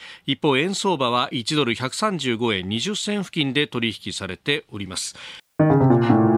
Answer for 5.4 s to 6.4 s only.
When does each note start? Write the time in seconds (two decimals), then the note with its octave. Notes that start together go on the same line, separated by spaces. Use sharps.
5.59 D#3
5.70 C#3
5.80 C3
5.90 A#2
6.10 A2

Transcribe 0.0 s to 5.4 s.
一方円相場は1ドル135円20銭付近で取引されております。